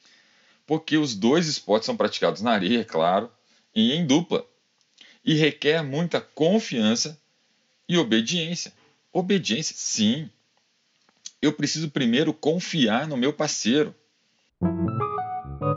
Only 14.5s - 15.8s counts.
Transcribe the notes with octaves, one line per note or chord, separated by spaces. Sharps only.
F#2 F3 F#3 E4
A2 C3 E6
G#4 D6 D#6
F#5
C#2
G#2 D3 B4 C#5 D#6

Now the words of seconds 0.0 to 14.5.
porque os dois esportes são praticados na areia, é claro, e em dupla, e requer muita confiança e obediência. Obediência, sim. Eu preciso primeiro confiar no meu parceiro.